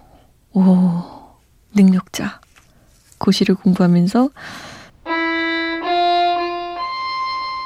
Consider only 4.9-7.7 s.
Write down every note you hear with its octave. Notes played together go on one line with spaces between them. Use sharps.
E4
F4
F4
C6